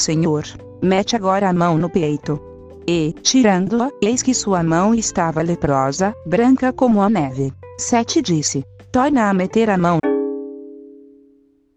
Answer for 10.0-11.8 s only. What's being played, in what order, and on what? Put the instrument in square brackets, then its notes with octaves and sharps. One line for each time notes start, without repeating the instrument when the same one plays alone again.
[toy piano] C#4 D#4 G#4 D5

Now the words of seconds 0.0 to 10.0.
Senhor: Mete agora a mão no peito. E, tirando-a, eis que sua mão estava leprosa, branca como a neve. 7 Disse: Torna a meter a mão